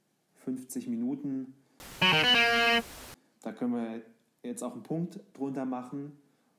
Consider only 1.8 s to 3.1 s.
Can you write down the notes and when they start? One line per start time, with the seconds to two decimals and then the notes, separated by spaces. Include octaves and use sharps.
2.02 F#3
2.13 D#3
2.24 B3
2.35 A#3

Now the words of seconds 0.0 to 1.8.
50 Minuten.